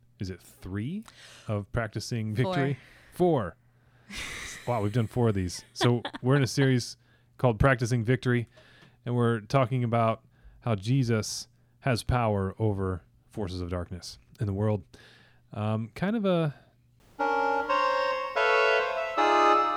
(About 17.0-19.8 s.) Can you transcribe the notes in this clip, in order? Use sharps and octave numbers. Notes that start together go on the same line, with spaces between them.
C#4 D4 A#4
C5 C#5 A#5 C6
A4 B4 C#5 E5 F5 C#6
C5
E5
D#4 F4 G#4 D5 D#6 E6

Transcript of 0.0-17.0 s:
is it three of practicing victory? Four. wow, we've done four of these. So we're in a series called Practicing Victory, and we're talking about how Jesus has power over forces of darkness in the world. Um, kind of a,